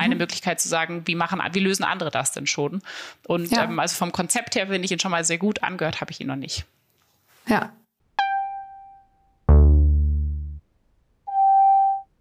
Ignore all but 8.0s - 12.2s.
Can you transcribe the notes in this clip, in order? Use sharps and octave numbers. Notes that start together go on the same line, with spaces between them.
G5
D2
G5